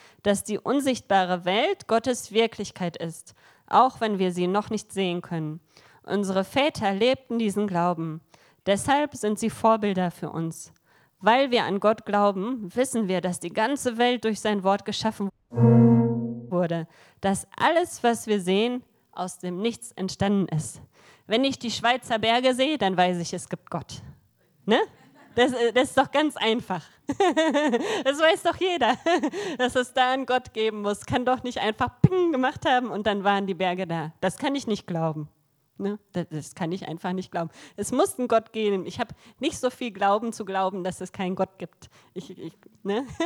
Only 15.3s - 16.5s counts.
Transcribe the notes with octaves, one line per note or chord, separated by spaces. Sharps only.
B2
A#3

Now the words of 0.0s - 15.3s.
dass die unsichtbare Welt Gottes Wirklichkeit ist, auch wenn wir sie noch nicht sehen können. Unsere Väter lebten diesen Glauben. Deshalb sind sie Vorbilder für uns. Weil wir an Gott glauben, wissen wir, dass die ganze Welt durch sein Wort geschaffen